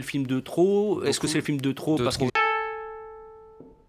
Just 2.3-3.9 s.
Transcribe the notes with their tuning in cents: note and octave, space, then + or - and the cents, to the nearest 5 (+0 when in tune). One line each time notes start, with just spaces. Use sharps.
A4 +0 G#5 +0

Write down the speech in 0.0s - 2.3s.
le film de trop? Est-ce que c'est le film de trop parce qu'il